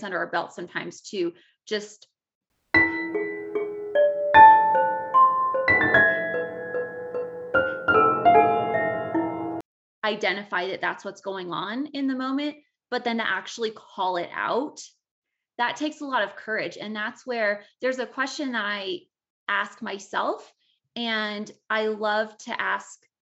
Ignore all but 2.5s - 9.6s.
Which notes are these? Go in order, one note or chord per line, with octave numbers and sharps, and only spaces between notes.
E4 B6
G#4
G#4
D5
A5 A6
C5
C6
C5
B6
A6
E5 G#6
B4
B4
B4
C5 F6
F6
A4 E6
F5
A4 G#5
E5
E4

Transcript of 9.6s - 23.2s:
identify that that's what's going on in the moment but then to actually call it out that takes a lot of courage. And that's where there's a question that i ask myself and i love to ask